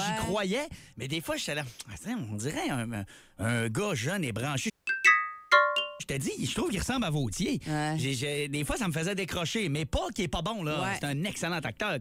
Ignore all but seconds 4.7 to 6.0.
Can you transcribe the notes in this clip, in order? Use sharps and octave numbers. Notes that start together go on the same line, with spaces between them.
G6 E7
D#6 G#6 A#6 B6 C#7 E7
D5 C6 C#6 F6 A#6 C7
F7 G7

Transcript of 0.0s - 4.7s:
j'y croyais. Mais des fois, j'étais là, Attends, on dirait un, gars jeune et branché.